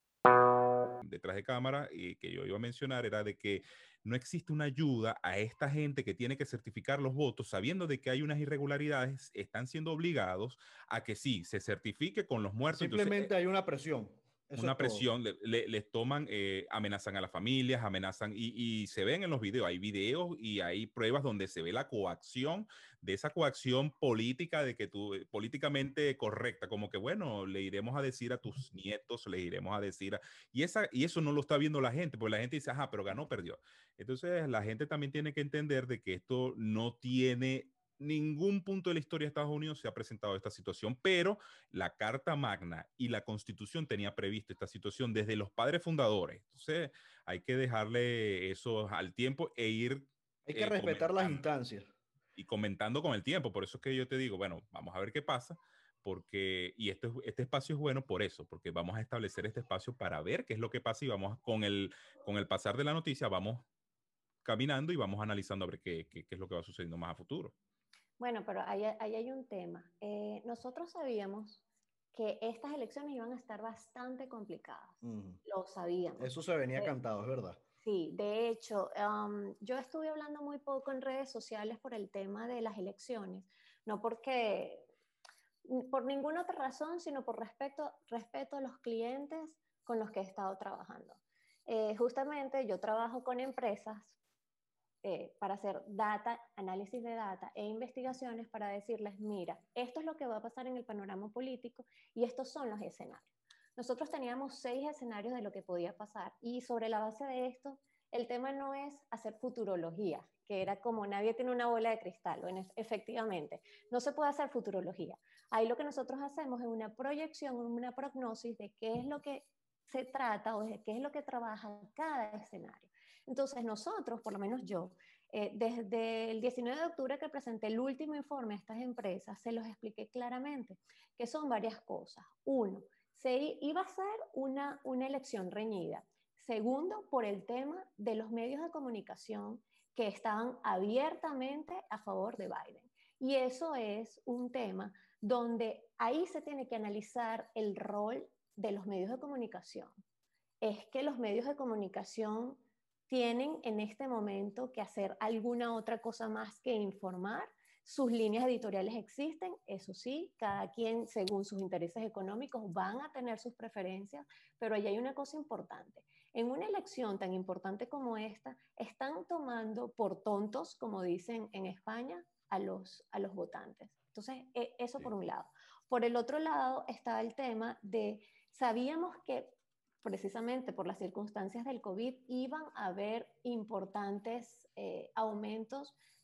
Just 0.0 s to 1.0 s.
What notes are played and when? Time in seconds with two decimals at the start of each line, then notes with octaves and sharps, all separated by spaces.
0.25 B2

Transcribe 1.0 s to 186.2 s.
detrás de cámara y que yo iba a mencionar, era de que no existe una ayuda a esta gente que tiene que certificar los votos, sabiendo de que hay unas irregularidades, están siendo obligados a que sí, se certifique con los muertos. Simplemente hay una presión. Una presión, les toman, eh, amenazan a las familias, amenazan y, se ven en los videos, hay videos y hay pruebas donde se ve la coacción, de esa coacción política, de que tú, eh, políticamente correcta, como que bueno, le iremos a decir a tus nietos, le iremos a decir, y, esa, y eso no lo está viendo la gente, porque la gente dice, ajá, pero ganó, perdió. Entonces la gente también tiene que entender de que esto no tiene ningún punto de la historia de Estados Unidos se ha presentado esta situación, pero la Carta Magna y la Constitución tenía previsto esta situación desde los padres fundadores. Entonces, hay que dejarle eso al tiempo e ir. Hay que eh, respetar las instancias. Y comentando con el tiempo. Por eso es que yo te digo, bueno, vamos a ver qué pasa. Porque, y este, este espacio es bueno por eso, porque vamos a establecer este espacio para ver qué es lo que pasa y vamos con el, con el pasar de la noticia, vamos caminando y vamos analizando a ver qué, qué, qué es lo que va sucediendo más a futuro. Bueno, pero ahí, hay un tema. Eh, nosotros sabíamos que estas elecciones iban a estar bastante complicadas. Lo sabíamos. Eso se venía cantado, es verdad. Sí, de hecho, um, yo estuve hablando muy poco en redes sociales por el tema de las elecciones, no porque, por ninguna otra razón, sino por respeto, respeto a los clientes con los que he estado trabajando. Eh, justamente yo trabajo con empresas eh, para hacer data, análisis de data e investigaciones para decirles, mira, esto es lo que va a pasar en el panorama político y estos son los escenarios. Nosotros teníamos seis escenarios de lo que podía pasar y sobre la base de esto, el tema no es hacer futurología, que era como nadie tiene una bola de cristal, efectivamente, no se puede hacer futurología. Ahí lo que nosotros hacemos es una proyección, una prognosis de qué es lo que se trata o de qué es lo que trabaja cada escenario. Entonces nosotros, por lo menos yo, eh, desde el 19 de octubre que presenté el último informe a estas empresas, se los expliqué claramente, que son varias cosas. Uno, se iba a ser una, una elección reñida. Segundo, por el tema de los medios de comunicación que estaban abiertamente a favor de Biden. Y eso es un tema donde ahí se tiene que analizar el rol de los medios de comunicación es que los medios de comunicación tienen en este momento que hacer alguna otra cosa más que informar. Sus líneas editoriales existen, eso sí, cada quien según sus intereses económicos van a tener sus preferencias, pero ahí hay una cosa importante. En una elección tan importante como esta, están tomando por tontos, como dicen en España, a los, a los votantes. Entonces, e, eso por un lado. Por el otro lado está el tema de Sabíamos que precisamente por las circunstancias del COVID iban a haber importantes eh, aumentos